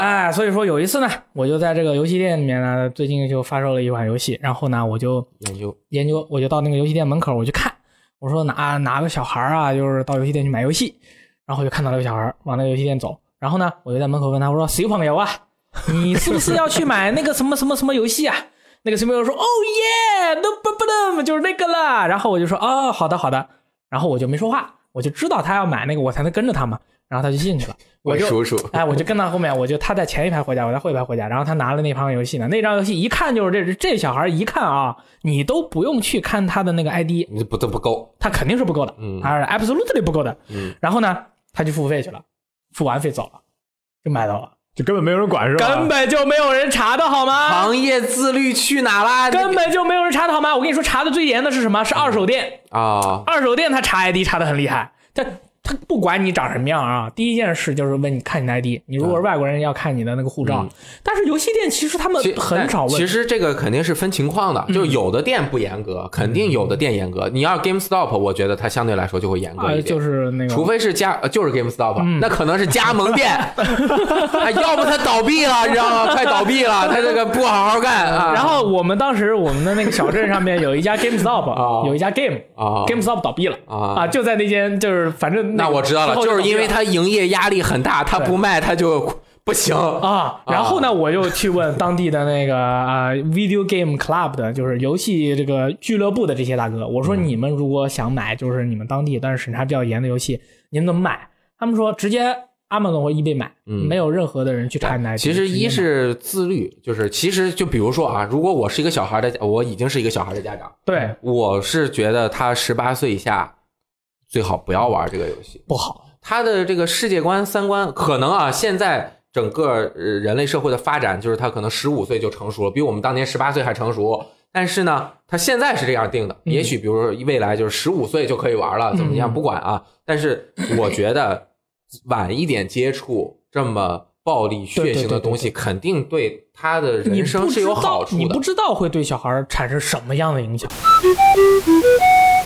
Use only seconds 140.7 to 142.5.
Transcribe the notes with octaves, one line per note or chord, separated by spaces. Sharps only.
E6
F#4
G5
G4
E4
B4
F#5